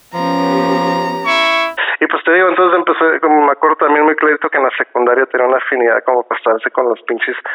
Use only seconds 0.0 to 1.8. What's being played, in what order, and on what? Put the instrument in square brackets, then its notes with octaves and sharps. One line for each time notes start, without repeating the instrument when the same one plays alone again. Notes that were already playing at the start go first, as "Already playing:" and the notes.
[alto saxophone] F3 [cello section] B3 C#4 G4 [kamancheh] A#5
[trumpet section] E4 C#6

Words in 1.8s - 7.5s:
Y pues te digo, entonces empecé, como me acuerdo también muy clarito que en la secundaria tenía una afinidad como para estarse con los pinches